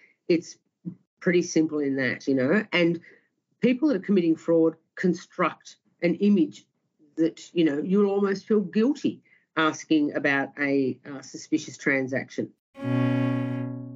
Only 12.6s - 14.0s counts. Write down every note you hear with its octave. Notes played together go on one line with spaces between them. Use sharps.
B2 C#4